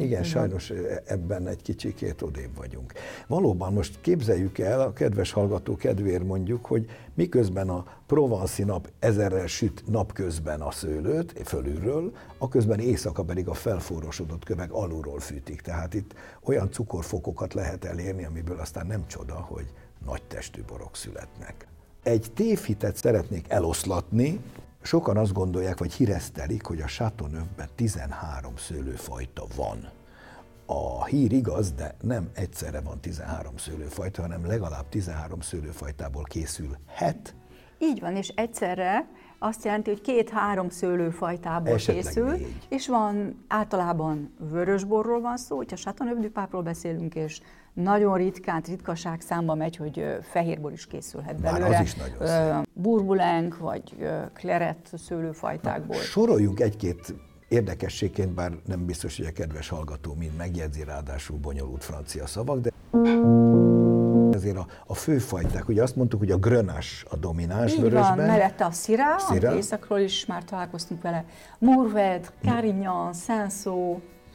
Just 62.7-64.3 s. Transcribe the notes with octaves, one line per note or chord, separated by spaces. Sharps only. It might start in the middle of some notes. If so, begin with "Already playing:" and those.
A#3
A#2
F3
F4
A#3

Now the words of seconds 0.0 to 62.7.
Igen, igen, sajnos ebben egy kicsikét odébb vagyunk. Valóban most képzeljük el, a kedves hallgató kedvéért mondjuk, hogy miközben a provanszi nap ezerrel süt napközben a szőlőt, fölülről, a közben éjszaka pedig a felforrósodott kövek alulról fűtik. Tehát itt olyan cukorfokokat lehet elérni, amiből aztán nem csoda, hogy nagy testű borok születnek. Egy tévhitet szeretnék eloszlatni, sokan azt gondolják, vagy híresztelik, hogy a Chateauneuf-ben 13 szőlőfajta van. A hír igaz, de nem egyszerre van 13 szőlőfajta, hanem legalább 13 szőlőfajtából készül het. Így van, és egyszerre azt jelenti, hogy két-három szőlőfajtából Esetleg készül, négy. és van általában vörösborról van szó, hogyha Chateauneuf beszélünk, és nagyon ritkán, ritkaság számba megy, hogy fehérbor is készülhet belőle. Már az is nagyon Burbulenk, vagy kleret szőlőfajtákból. Na, soroljunk egy-két Érdekességként, bár nem biztos, hogy a kedves hallgató mind megjegyzi, ráadásul bonyolult francia szavak, de